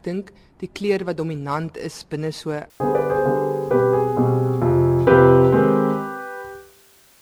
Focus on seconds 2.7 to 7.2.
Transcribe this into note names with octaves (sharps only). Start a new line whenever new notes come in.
D3 G3 B3 G#4 C5
B4 D5
G#4 C5
D3 G3 B3
B2 G3 C4 G4 B4
G#4
B2 G3 C4
F2 C3 F3 C4
F2 C3 F3 C4 G4 B4
D#3 G#3 C4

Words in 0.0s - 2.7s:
dink die kleur wat dominant is binne so